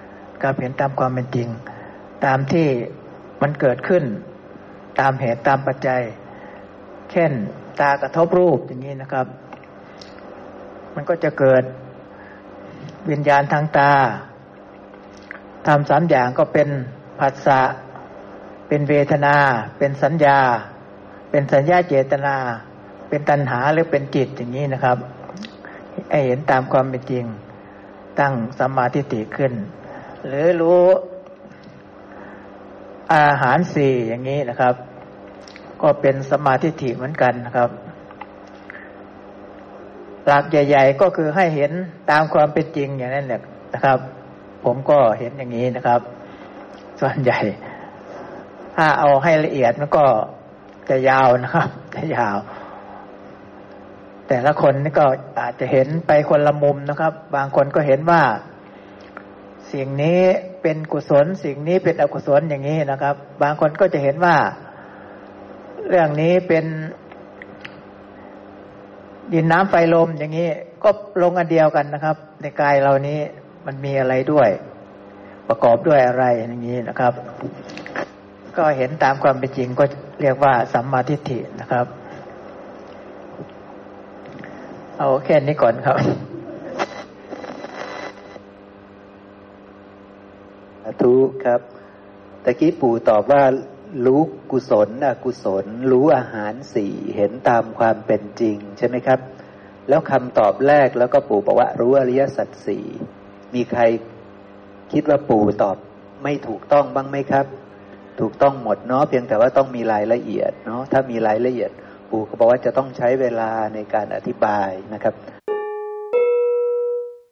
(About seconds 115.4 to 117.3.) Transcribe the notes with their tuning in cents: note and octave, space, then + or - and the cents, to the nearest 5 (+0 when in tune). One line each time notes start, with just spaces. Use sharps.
G#4 +20
B4 -40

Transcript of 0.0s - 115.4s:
การเห็นตามความเป็นจริงตามที่มันเกิดขึ้นตามเหตุตามปัจจัยเช่นตากระทบรูปอย่างนี้นะครับมันก็จะเกิดวิญญาณทางตาทำสามอย่างก็เป็นผัสสะเป็นเวทนาเป็นสัญญาเป็นสัญญาเจตนาเป็นตัณหาหรือเป็นจิตอย่างนี้นะครับให้เห็นตามความเป็นจริงตั้งสมาธิติขึ้นหรือรู้อาหารสี่อย่างนี้นะครับก็เป็นสมาธิถิเหมือนกันนะครับหลักใหญ่ ๆ ก็คือให้เห็นตามความเป็นจริงอย่างนั้นแหละนะครับผมก็เห็นอย่างนี้นะครับส่วนใหญ่ถ้าเอาให้ละเอียดมันก็จะยาวนะครับจะยาวแต่ละคนนี่ก็อาจจะเห็นไปคนละมุมนะครับ บางคนก็เห็นว่าสิ่งนี้เป็นกุศล สิ่งนี้เป็นอกุศลอย่างนี้นะครับ บางคนก็จะเห็นว่าเรื่องนี้เป็นดินน้ำไฟลมอย่างนี้ก็ลงอันเดียวกันนะครับ ในกายเรานี้มันมีอะไรด้วยประกอบด้วยอะไรอย่างนี้นะครับก็เห็นตามความเป็นจริงก็เรียกว่าสัมมาทิฏฐินะครับเอาแค่นี้ก่อนครับธุครับตะกี้ปู่ตอบว่ารู้กุศลอกุศล รู้อาหารสี่เห็นตามความเป็นจริงใช่ไหมครับแล้วคำตอบแรกแล้วก็ปู่บอกว่ารู้อริยสัจสี่มีใครคิดว่าปู่ตอบไม่ถูกต้องบ้างไหมครับถูกต้องหมดเนาะเพียงแต่ว่าต้องมีรายละเอียดเนาะถ้ามีรายละเอียดปู่ก็บอกว่าจะต้องใช้เวลาในการอธิบายนะครับ